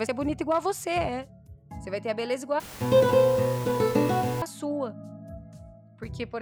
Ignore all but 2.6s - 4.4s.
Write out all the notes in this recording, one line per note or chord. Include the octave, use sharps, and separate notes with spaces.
B2
C5
B4
B2 C5
B2
B2 B4
A4
B2 D4
F#4
B2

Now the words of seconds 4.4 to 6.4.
a sua. Porque, por